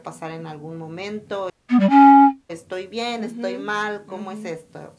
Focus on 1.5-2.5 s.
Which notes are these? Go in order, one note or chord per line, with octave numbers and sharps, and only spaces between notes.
B3
G3
C#4